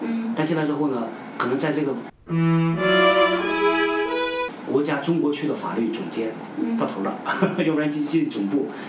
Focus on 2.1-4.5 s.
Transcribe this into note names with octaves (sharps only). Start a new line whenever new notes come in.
E3
F#3 E4 F4 D5
E4 G#4 G#5
B4